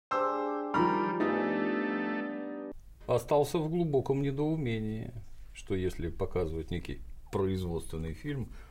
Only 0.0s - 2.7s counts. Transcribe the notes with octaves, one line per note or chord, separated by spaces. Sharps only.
D4 G4 G#4 C5 E6
D#3 F3 G3 A#5 B5 F6
G2 A3 B3 D#4 G#5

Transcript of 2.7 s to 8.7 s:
Остался в глубоком недоумении, что если показывать некий производственный фильм,